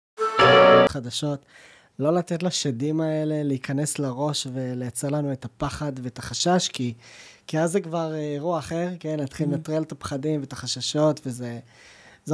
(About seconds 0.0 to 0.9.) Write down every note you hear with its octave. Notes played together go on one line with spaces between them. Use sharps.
A4
B2 F#3 A#3 C#4 D5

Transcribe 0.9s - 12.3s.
חדשות. לא לתת לשדים האלה להיכנס לראש ולייצר לנו את הפחד ואת החשש, כי, כי אז זה כבר אה, אירוע אחר, כן? להתחיל לנטרל את הפחדים ואת החששות, וזה זה